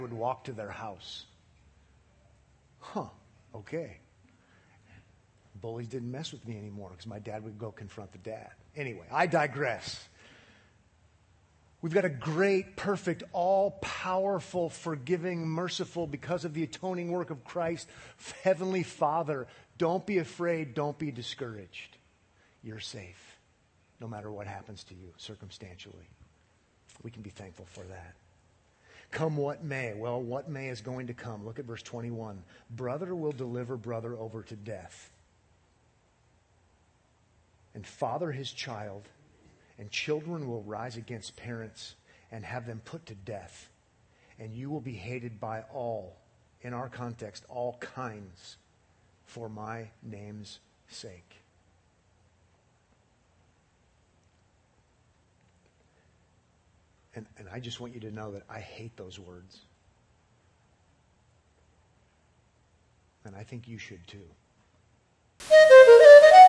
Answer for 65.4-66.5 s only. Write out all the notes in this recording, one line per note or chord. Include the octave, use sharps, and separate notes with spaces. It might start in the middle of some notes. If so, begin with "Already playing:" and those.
D#5
C5
A#4
D#5
D5
D#5
F#5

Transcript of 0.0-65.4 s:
would walk to their house. Huh, okay. Bullies didn't mess with me anymore because my dad would go confront the dad. Anyway, I digress. We've got a great, perfect, all powerful, forgiving, merciful, because of the atoning work of Christ, Heavenly Father. Don't be afraid. Don't be discouraged. You're safe no matter what happens to you circumstantially. We can be thankful for that. Come what may. Well, what may is going to come. Look at verse 21. Brother will deliver brother over to death, and father his child, and children will rise against parents and have them put to death. And you will be hated by all, in our context, all kinds, for my name's sake. And, and I just want you to know that I hate those words. And I think you should too.